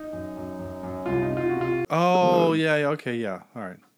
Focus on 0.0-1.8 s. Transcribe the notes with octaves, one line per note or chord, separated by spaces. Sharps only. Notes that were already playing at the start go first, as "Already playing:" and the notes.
Already playing: D#4
F#2
F#2
F#2
F#2
C2 F4
D#4
C3
F4
C3 F#4
F4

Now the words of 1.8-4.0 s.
Oh yeah, yeah. Okay, yeah. All right.